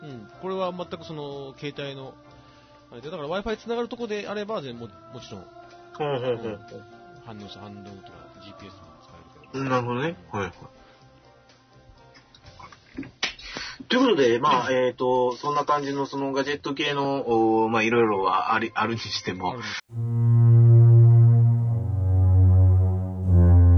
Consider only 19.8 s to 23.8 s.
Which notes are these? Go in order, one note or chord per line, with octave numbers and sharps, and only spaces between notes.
A#2
F#2
F2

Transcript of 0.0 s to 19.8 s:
うん。うん。これは全くその、携帯の、だから Wi-Fi 繋がるとこであれば、全も、もちろん、うん、うん、うん反応す、反応とか GPS も使えるけど。うん。なるほどね。はい、はい。ということで、まあ、えっ、と、そんな感じのそのガジェット系の、おまあ、いろいろはあり、あるにしてあも。